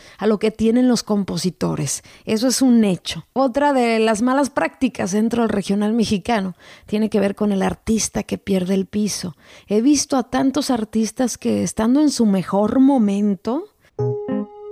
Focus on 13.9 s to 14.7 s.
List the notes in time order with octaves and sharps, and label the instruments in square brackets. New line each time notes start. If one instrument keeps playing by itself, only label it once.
[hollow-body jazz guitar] B2 [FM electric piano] G#4
[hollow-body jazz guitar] G#3 C4